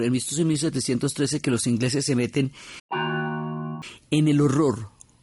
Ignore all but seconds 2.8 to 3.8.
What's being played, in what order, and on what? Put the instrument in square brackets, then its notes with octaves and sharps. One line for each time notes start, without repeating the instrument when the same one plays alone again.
[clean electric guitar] D#2 F4 F#4 G5 A#5